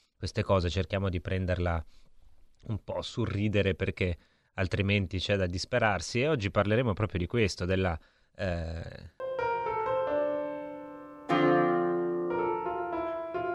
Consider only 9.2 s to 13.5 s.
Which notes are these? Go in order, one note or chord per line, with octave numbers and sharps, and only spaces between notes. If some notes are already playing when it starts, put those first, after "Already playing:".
Already playing: C5
A#4
A4
C5
D4
D3 F3 C4 F4
A#4
A4
F4
E4
F4